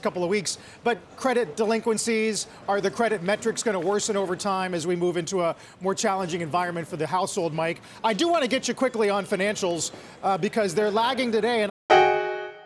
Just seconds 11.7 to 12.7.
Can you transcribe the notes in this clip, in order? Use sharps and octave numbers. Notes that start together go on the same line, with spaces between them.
F#4 G#4 D#5 F#5 G5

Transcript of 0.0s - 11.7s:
couple of weeks. But credit delinquencies, are the credit metrics going to worsen over time as we move into a more challenging environment for the household, Mike? I do want to get you quickly on financials uh, because they're lagging today, and